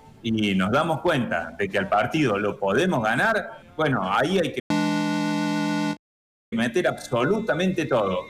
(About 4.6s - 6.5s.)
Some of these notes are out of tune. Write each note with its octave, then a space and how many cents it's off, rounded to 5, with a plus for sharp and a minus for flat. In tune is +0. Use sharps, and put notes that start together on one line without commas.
E3 +0 G#3 +10 D4 +0